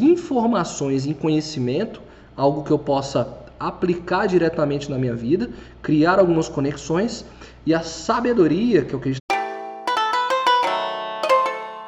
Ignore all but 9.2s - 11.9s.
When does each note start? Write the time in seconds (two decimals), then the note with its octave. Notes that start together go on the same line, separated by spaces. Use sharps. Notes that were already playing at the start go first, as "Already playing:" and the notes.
9.30 E3 A3 G4
9.87 B4
9.97 A4
10.13 B4
10.30 C5
10.47 B4
10.63 D#3 F#3 A3
11.23 D#5
11.29 C5
11.46 A4